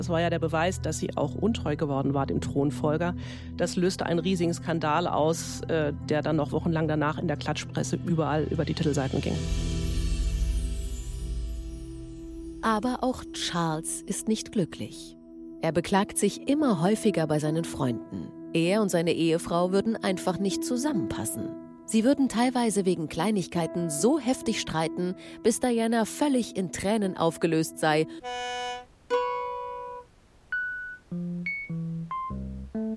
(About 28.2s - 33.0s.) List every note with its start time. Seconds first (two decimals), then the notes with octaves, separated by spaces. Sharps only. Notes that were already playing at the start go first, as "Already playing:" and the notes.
28.23 B3
29.10 B4 C#5
30.52 F#6
31.12 F3
31.46 C#7
31.70 E3
32.11 C6
32.30 C2
32.75 A3